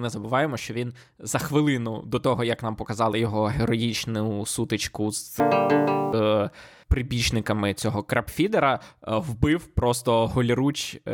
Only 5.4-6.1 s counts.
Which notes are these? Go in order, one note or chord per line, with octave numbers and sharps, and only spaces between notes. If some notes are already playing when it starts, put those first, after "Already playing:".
Already playing: A#2 D3 A#3
G3
D3
G3